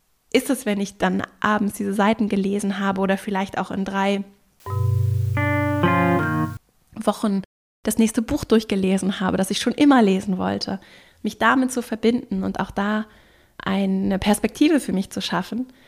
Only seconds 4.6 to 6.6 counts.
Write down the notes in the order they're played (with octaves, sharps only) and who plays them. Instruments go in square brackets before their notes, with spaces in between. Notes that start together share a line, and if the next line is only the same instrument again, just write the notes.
[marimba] G2 B2
[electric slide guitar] D4
F3 C#4 F4
[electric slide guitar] D#3 A#3 [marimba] F6 G6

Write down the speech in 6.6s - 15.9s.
Wochen das nächste Buch durchgelesen habe, das ich schon immer lesen wollte, mich damit zu verbinden und auch da eine Perspektive für mich zu schaffen,